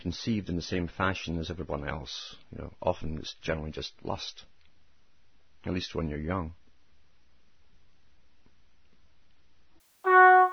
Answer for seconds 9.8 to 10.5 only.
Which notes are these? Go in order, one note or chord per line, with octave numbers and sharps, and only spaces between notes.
F#4